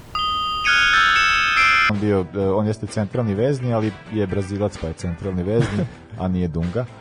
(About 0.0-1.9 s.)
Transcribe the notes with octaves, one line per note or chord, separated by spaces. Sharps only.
D#6 G7
F6 F#6 G#6 C#7 D#7 F7
E6 G6 A6
C#7 E7
E6 C7 D7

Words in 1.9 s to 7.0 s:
on bio, uh, on jeste centralni vezni, ali je brazilac pa je centralni vezni, a nije Dunga.